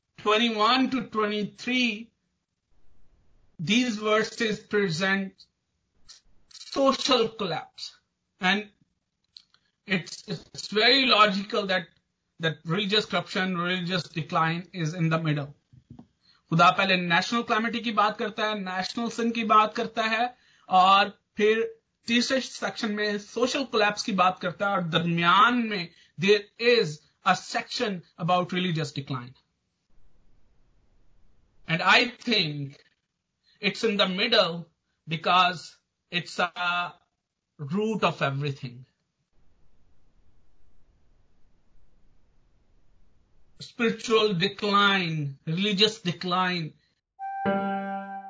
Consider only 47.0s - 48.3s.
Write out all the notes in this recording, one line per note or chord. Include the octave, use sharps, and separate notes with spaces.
G5
G3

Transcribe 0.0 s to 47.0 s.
21 to 23, these verses present social collapse. And it's, it's very logical that, that religious corruption, religious decline is in the middle. खुदा पहले national calamity की बात करता है national सिन की बात करता है, और फिर तीसरे सेक्शन में सोशल कोलैप्स की बात करता है, और दरमियान में there is a section about religious decline and And I think it's in the middle because it's a root of Spiritual decline, religious decline